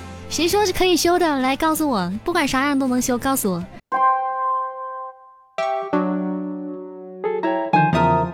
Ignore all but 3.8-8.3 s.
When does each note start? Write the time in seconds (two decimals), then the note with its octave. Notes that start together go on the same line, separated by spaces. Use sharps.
3.92 C5 G5 C6
5.58 G4 E5 C#6
5.93 F#3 D4
7.24 G#4 A4
7.43 E4 C#5 G5 A#5
7.73 D3 D#3 F3 C5 G#5
7.93 E2 C#3 F3 A#4 E5 A5 A#5 D#6